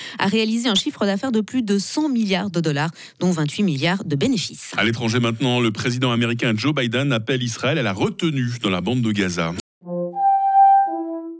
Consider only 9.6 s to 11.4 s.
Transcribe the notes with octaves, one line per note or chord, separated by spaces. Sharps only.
F3
G5
E4